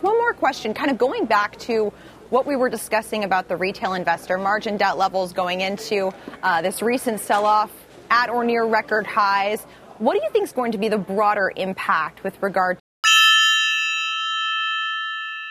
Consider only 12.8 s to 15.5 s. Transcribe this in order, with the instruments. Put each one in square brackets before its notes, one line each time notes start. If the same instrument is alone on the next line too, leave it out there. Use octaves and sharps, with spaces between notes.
[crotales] E6 A6 E7 F7 G7